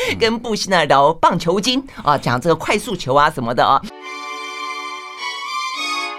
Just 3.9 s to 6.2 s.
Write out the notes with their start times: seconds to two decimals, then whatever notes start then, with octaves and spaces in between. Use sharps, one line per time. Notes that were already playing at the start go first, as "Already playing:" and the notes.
Already playing: D4 F#4 A4
4.02 C6 D6
5.19 B5 C#6
5.47 C6 D6
5.77 D4 F4 G#4 C#6 D#6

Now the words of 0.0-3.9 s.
跟布希呢聊棒球经啊，讲这个快速球啊什么的啊。